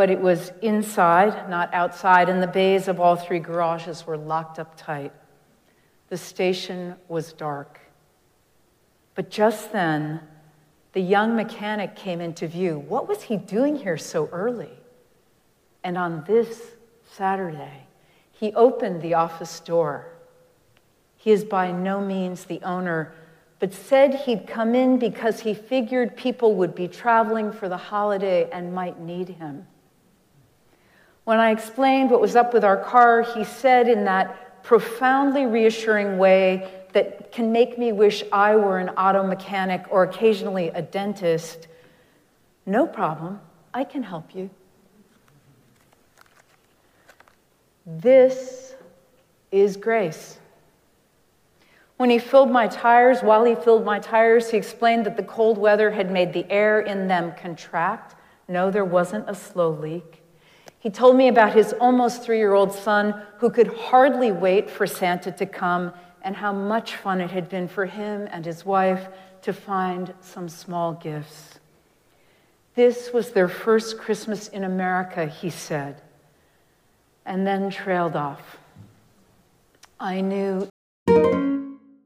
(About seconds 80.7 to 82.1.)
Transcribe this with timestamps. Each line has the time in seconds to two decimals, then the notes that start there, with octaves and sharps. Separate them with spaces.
81.08 A#4
81.16 D#4
81.24 C5
81.32 C#4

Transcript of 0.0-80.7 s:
but it was inside, not outside, and the bays of all three garages were locked up tight. The station was dark. But just then, the young mechanic came into view. What was he doing here so early? And on this Saturday, he opened the office door. He is by no means the owner, but said he'd come in because he figured people would be traveling for the holiday and might need him. When I explained what was up with our car, he said in that profoundly reassuring way that can make me wish I were an auto mechanic or occasionally a dentist, no problem, I can help you. This is grace. When he filled my tires, while he filled my tires, he explained that the cold weather had made the air in them contract. No, there wasn't a slow leak. He told me about his almost three year old son who could hardly wait for Santa to come and how much fun it had been for him and his wife to find some small gifts. This was their first Christmas in America, he said. and then trailed off. I knew